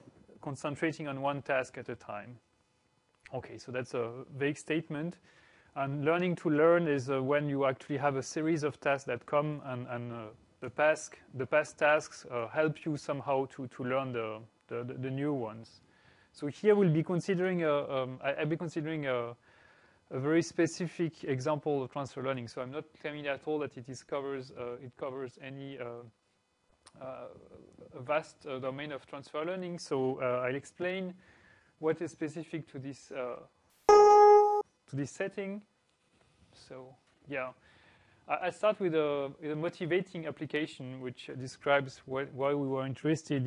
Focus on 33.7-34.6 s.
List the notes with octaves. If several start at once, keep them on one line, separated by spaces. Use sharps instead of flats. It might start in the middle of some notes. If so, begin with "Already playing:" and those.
G#4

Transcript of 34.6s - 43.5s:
to this setting. So yeah, I, start with a, with a, motivating application which describes why, why we were interested